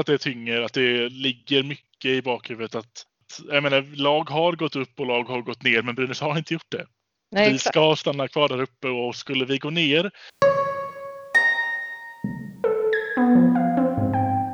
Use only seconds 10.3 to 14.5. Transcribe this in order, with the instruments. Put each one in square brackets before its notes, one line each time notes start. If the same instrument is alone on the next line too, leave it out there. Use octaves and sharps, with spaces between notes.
[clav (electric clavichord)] C#5
[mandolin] A#5
[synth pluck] A4
G#6
B3
F3
F5
C4
G#2
G5